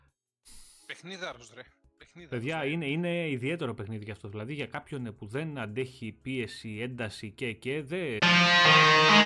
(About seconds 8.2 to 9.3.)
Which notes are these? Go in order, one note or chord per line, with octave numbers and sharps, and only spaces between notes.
F3
D#3
G#3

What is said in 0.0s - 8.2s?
Παιχνίδαρος, ρε. Παιχνίδαρος, Παιδιά, ρε. είναι, είναι ιδιαίτερο παιχνίδι και αυτό. Δηλαδή για κάποιον που δεν αντέχει πίεση, ένταση και και, δεν